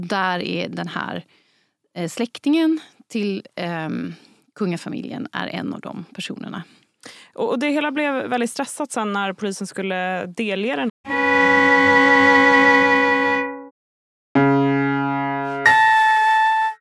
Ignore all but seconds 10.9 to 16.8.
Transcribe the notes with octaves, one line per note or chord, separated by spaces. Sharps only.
C#4 B4
C#3
A5 A#6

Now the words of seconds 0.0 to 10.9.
där är den här eh, släktingen till eh, kungafamiljen är en av de personerna. Och det hela blev väldigt stressat sen när polisen skulle delge den